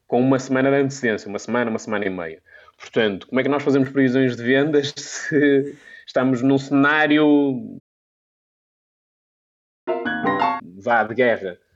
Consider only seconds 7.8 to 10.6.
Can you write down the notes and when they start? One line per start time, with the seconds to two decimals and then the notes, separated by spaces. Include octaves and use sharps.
9.87 F4 A#4 E5 F5
10.05 D#2 F#6 G#6
10.23 C#2 G2 G4 B4 C6 A#6
10.40 F5 A5 C#6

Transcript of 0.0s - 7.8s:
com uma semana de antecedência, uma semana, uma semana e meia. Portanto, como é que nós fazemos previsões de vendas se estamos num cenário